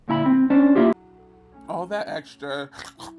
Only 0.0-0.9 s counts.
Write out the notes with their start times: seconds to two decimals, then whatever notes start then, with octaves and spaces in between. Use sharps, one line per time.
0.08 D2 A#2 E4 A#5 B5
0.26 C4
0.50 C#4 D4 C5 D5
0.75 A#3 E4 F4 G4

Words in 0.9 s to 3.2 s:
all that extra,